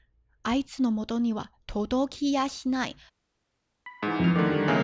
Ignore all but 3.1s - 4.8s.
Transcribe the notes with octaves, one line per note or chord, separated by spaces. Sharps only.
B5
G#2 E3
F2 F6
D3 D#3 A3 D5
G3
B1 C#3 G#3 A#3 E4 G#4